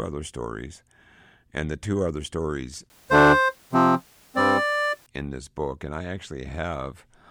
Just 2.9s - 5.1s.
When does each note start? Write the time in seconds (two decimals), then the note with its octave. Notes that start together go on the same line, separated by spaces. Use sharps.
3.11 D2 D3 A3 D4 C5
3.73 C3 F3 C4
4.35 G2 G3 C4 D5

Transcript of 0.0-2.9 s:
other stories. And the two other stories